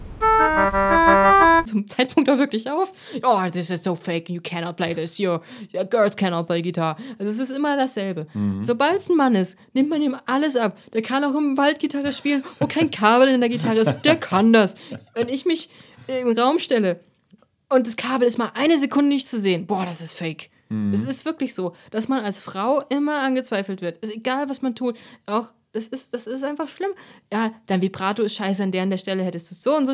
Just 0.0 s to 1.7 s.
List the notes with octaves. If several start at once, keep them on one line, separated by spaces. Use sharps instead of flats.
A4
D#4
G3
G3
E4
G3
G4
E4